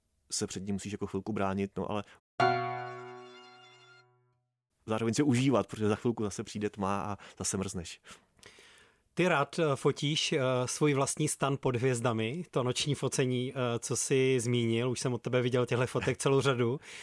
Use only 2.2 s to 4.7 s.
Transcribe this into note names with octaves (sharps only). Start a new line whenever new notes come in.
B2 F5 F#5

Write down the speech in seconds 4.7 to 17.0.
zároveň se užívat, protože za chvilku zase přijde tma a zase mrzneš. Ty rád eh, fotíš eh, svůj vlastní stan pod hvězdami, to noční focení, eh, co jsi zmínil, už jsem od tebe viděl těchto fotek celou řadu.